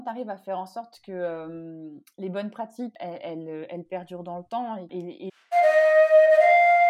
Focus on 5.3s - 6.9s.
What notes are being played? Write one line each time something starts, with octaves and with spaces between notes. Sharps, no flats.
F5
D#5
D#5
F5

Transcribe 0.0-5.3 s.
tu arrives à faire en sorte que euh, les bonnes pratiques elles, elles, perdurent dans le temps et,